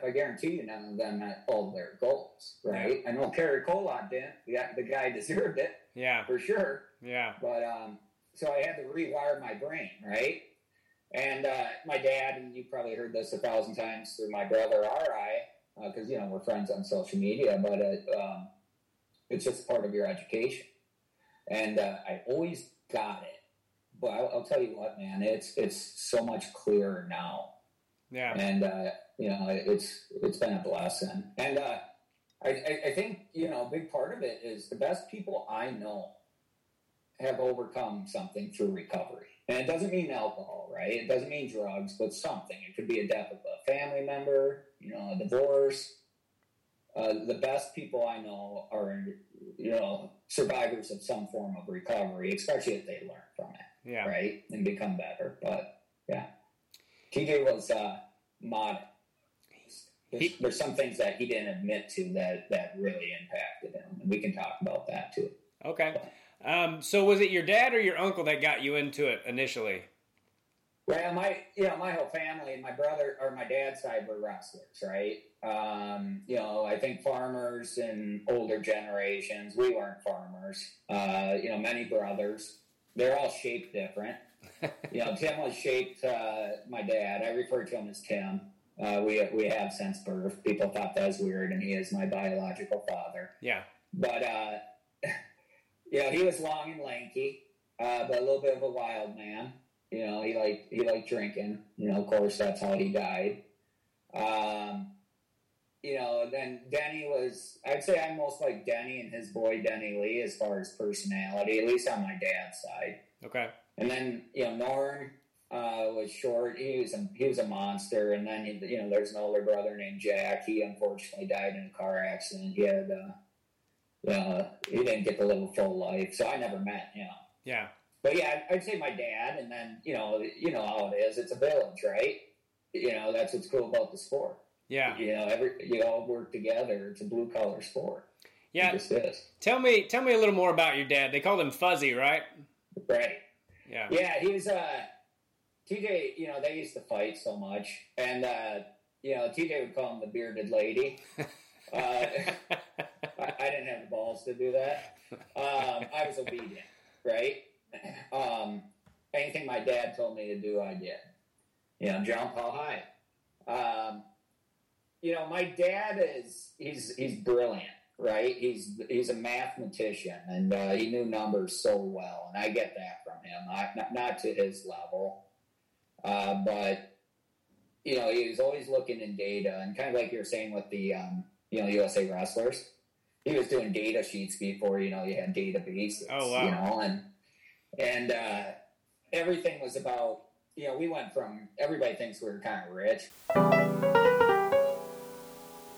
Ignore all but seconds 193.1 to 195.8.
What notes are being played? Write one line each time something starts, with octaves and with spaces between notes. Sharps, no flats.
E5
C#3 E3 G3 B3 D5
E5
D5
C#5
A#4
B4
A#4
G4
C#5